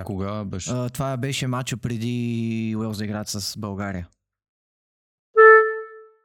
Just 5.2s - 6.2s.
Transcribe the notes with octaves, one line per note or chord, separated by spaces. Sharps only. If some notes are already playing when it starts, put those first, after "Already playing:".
A4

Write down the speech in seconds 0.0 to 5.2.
Кога беше? А, това беше матча преди Уелс да играят с България.